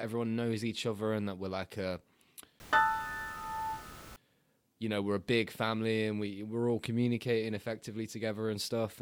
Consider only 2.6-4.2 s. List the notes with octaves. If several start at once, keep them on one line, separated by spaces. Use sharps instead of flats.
A5 D#6 E6 F#6 A6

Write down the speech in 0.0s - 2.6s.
everyone knows each other, and that we're like a,